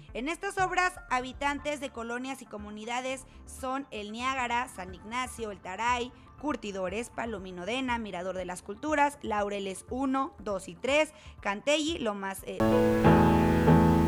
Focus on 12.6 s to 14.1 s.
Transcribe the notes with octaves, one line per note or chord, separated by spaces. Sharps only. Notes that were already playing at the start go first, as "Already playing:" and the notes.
Already playing: A2 A3 C#5
B4
E2 B2 A3
E2 E3 A3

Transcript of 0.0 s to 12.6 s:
En estas obras, habitantes de colonias y comunidades son el Niágara, San Ignacio, el Taray, Curtidores, Palomino Dena, Mirador de las Culturas, Laureles 1, 2 y 3, Cantelli, Loma, eh,